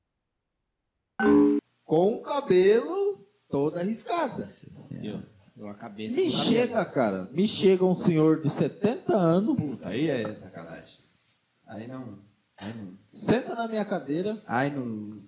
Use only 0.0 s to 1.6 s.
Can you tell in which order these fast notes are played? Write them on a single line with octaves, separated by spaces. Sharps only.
A3 G#4 D4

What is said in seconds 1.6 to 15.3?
com o cabelo toda riscada. Uma cabeça. Me chega, cara, me chega um senhor de 70 anos, Aí é sacanagem. Aí não. Aí não. senta na minha cadeira, Aí não.